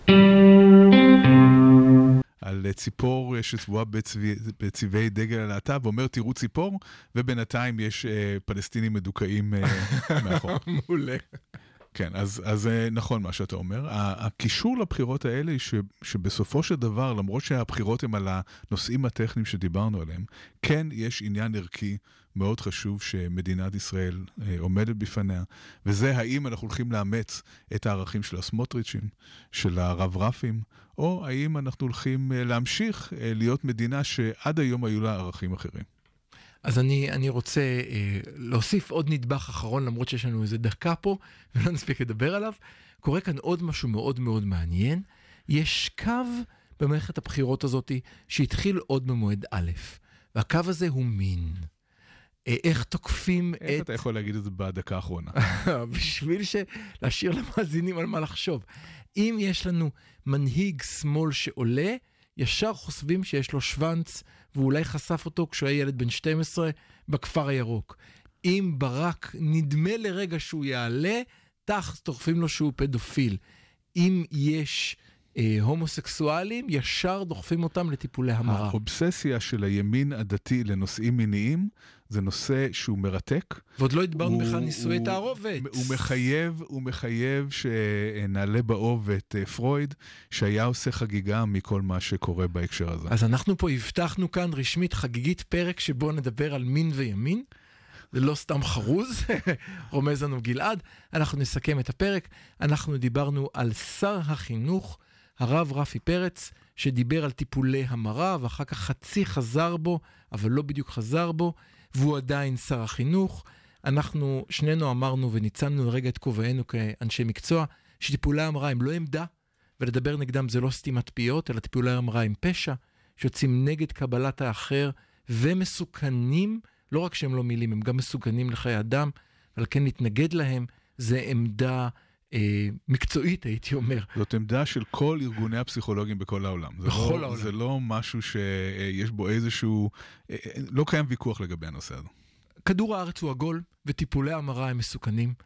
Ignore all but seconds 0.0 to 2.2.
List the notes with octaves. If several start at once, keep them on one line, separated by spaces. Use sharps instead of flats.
G3
C4
C3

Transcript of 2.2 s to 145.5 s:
על ציפור שצבועה בצבעי, בצבעי דגל הלהט"ב, ואומר תראו ציפור, ובינתיים יש אה, פלסטינים מדוכאים אה, מאחור. מעולה. כן, אז, אז אה, נכון מה שאתה אומר. הקישור לבחירות האלה, ש, שבסופו של דבר, למרות שהבחירות הן על הנושאים הטכניים שדיברנו עליהם, כן יש עניין ערכי מאוד חשוב שמדינת ישראל אה, עומדת בפניה, וזה האם אנחנו הולכים לאמץ את הערכים של הסמוטריצ'ים, של הרב רפים, או האם אנחנו הולכים אה, להמשיך להיות מדינה שעד היום היו לה ערכים אחרים. אז אני, אני רוצה אה, להוסיף עוד נדבך אחרון, למרות שיש לנו איזה דקה פה, ולא נספיק לדבר עליו. קורה כאן עוד משהו מאוד מאוד מעניין. יש קו במערכת הבחירות הזאת שהתחיל עוד במועד א', והקו הזה הוא מין. אה, איך תוקפים איך את... איך אתה יכול להגיד את זה בדקה האחרונה? בשביל ש... להשאיר למאזינים על מה לחשוב. אם יש לנו מנהיג שמאל שעולה, ישר חושבים שיש לו שוונץ, ואולי חשף אותו כשהוא היה ילד בן 12 בכפר הירוק. אם ברק נדמה לרגע שהוא יעלה, תח, תוקפים לו שהוא פדופיל. אם יש הומוסקסואלים, ישר דוחפים אותם לטיפולי המרה. האובססיה של הימין הדתי לנושאים מיניים זה נושא שהוא מרתק. ועוד לא התברנו בכלל נישואי תערובת. הוא מחייב, הוא מחייב שנעלה באוב את אה, פרויד, שהיה עושה חגיגה מכל מה שקורה בהקשר הזה. אז אנחנו פה הבטחנו כאן רשמית חגיגית פרק שבו נדבר על מין וימין. זה לא סתם חרוז, רומז לנו גלעד. אנחנו נסכם את הפרק. אנחנו דיברנו על שר החינוך. הרב רפי פרץ, שדיבר על טיפולי המרה, ואחר כך חצי חזר בו, אבל לא בדיוק חזר בו, והוא עדיין שר החינוך. אנחנו שנינו אמרנו וניצלנו לרגע את כובענו כאנשי מקצוע, שטיפולי המרה הם לא עמדה, ולדבר נגדם זה לא סתימת פיות, אלא טיפולי המרה הם פשע, שיוצאים נגד קבלת האחר ומסוכנים, לא רק שהם לא מילים, הם גם מסוכנים לחיי אדם, ועל כן להתנגד להם זה עמדה מקצועית, הייתי אומר. זאת עמדה של כל ארגוני הפסיכולוגים בכל העולם. בכל לא, העולם. זה לא משהו שיש בו איזשהו, אה, אה, לא קיים ויכוח לגבי הנושא הזה. כדור הארץ הוא עגול וטיפולי המרה הם מסוכנים.